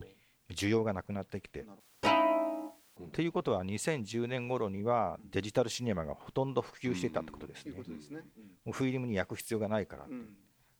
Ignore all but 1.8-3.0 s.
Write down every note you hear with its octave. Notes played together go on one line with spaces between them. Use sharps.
C#4 D#4 E4